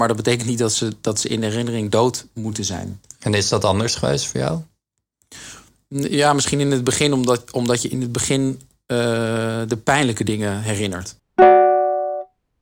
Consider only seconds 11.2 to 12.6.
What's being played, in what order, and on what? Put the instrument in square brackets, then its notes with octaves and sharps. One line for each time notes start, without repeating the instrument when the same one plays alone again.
[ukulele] F#4 D5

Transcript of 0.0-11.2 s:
maar dat betekent niet dat ze, dat ze in herinnering dood moeten zijn. En is dat anders geweest voor jou? Ja, misschien in het begin, omdat, omdat je in het begin eh, de pijnlijke dingen herinnert.